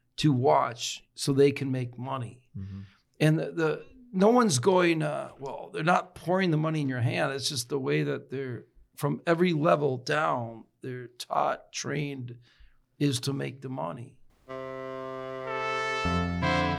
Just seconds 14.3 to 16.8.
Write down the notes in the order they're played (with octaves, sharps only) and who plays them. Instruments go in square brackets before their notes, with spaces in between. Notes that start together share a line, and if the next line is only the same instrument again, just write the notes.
[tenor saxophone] C3
[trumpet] A4
[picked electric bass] F2
[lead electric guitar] D3 [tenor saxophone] E4 [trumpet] C5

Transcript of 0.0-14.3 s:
to watch so they can make money. Mhm. And the, the no one's going. Uh, well, they're not pouring the money in your hand. It's just the way that they're from every level down. They're taught, trained, is to make the money.